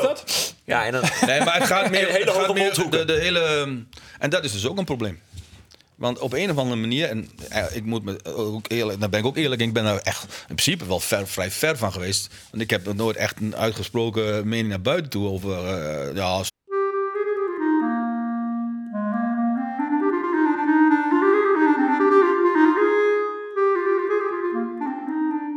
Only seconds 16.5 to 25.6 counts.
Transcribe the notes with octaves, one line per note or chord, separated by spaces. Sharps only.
G4
G4
G#4
G#4
G4
F4
D#4
A#3
G#3
A#3
A#3
C4
D4
D4
G4
F4
F4
D#4
D4
D4
D#4
D4
F4
G4
G#4
G4
D#4
D4
C4
D4
G4
G4
F4
F4
D#4
F4
G#4
G4
F4
G4
F4
G#4
G4
F4
F4
A#3
D4
C4
D#4
D4